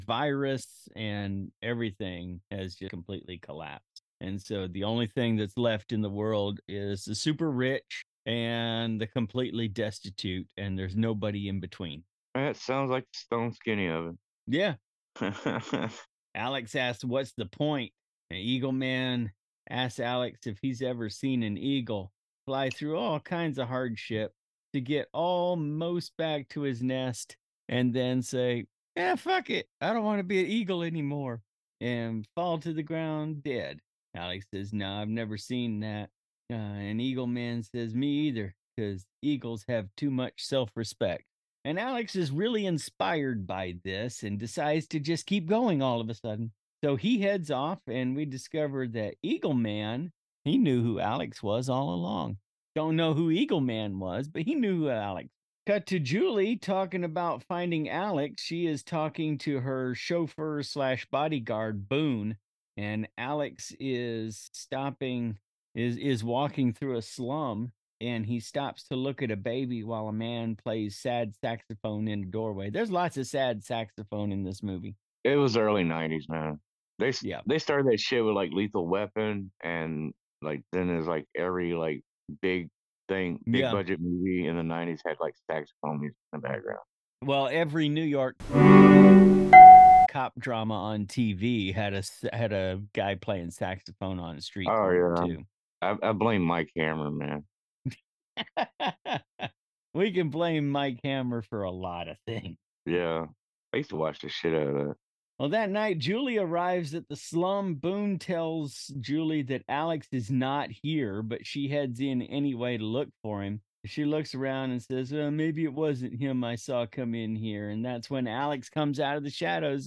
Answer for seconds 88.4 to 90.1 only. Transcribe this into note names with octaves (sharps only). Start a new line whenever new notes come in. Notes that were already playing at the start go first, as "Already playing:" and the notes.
D3 G3 B3 D4 F#4
F#5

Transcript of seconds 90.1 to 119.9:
cop drama on TV had a had a guy playing saxophone on a street Oh, corner I, I blame Mike Hammer, man. we can blame Mike Hammer for a lot of things. Yeah, I used to watch the shit out of that. Well, that night, Julie arrives at the slum. Boone tells Julie that Alex is not here, but she heads in anyway to look for him. She looks around and says, uh, Maybe it wasn't him I saw come in here. And that's when Alex comes out of the shadows